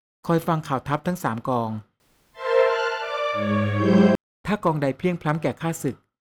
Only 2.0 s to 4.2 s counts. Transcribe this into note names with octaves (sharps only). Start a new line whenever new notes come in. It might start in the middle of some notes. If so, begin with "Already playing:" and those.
A#4 C5 E5 A5 C6
A5 F6 F#6
D5 D6
G#2 C#5
F#3 G#3 E4 G4 C5 G6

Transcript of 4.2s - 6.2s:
ถ้ากองใดเพียงพล้ำแก่ข้าศึก